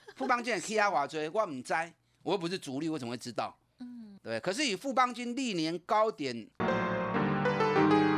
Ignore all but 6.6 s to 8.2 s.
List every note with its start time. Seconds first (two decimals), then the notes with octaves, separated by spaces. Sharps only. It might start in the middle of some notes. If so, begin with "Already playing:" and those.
Already playing: A#1 A2 F#3 A#3
6.68 C5
7.14 D#2 D3 G3 A#3
7.45 B4
7.60 A4
7.75 G#2 D#3 G3 G4
7.91 G#4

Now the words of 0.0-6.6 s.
富邦金 K 啊瓦追，我唔知，我又不是主力，我怎么会知道？嗯，对。可是以富邦金历年高点。